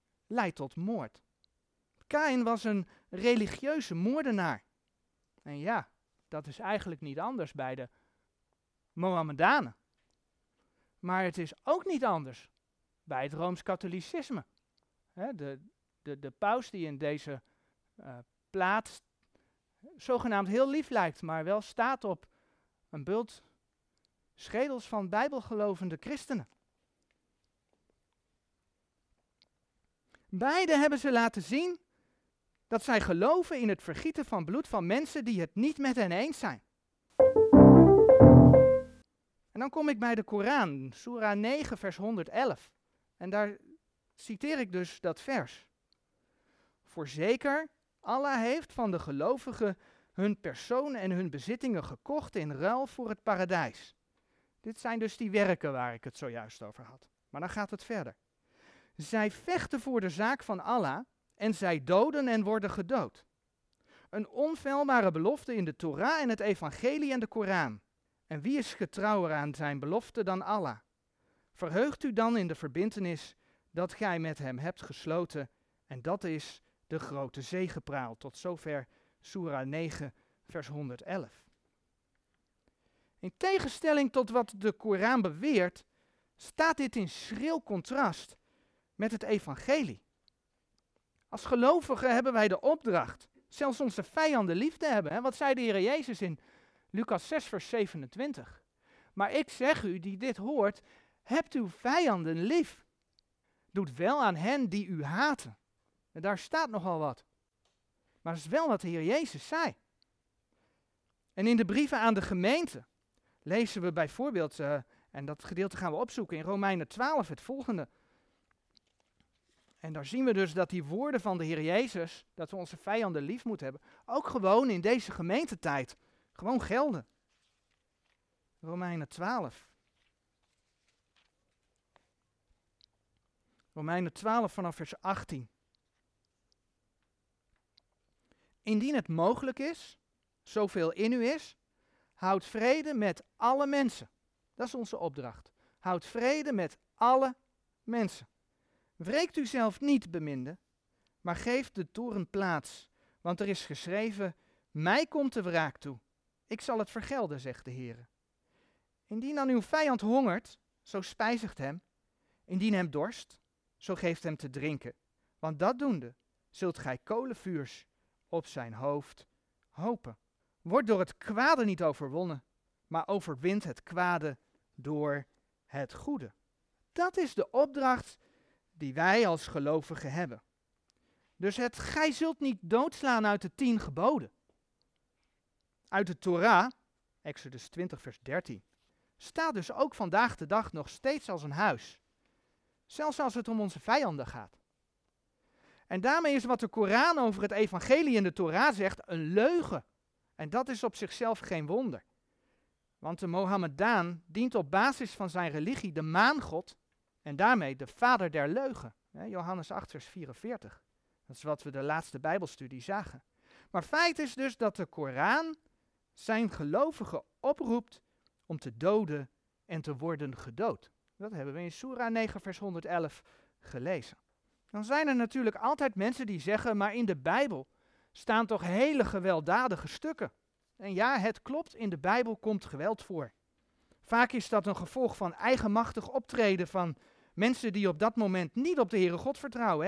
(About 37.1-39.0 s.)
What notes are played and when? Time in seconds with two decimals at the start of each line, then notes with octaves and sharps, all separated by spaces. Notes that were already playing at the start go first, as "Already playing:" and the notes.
37.20 C5
37.36 A4
37.53 C2 C3 G3 C4 D4
37.64 D4
37.75 E4
37.86 G4
37.98 A4
38.09 C5
38.20 E1 E2 C3 C5
38.53 C5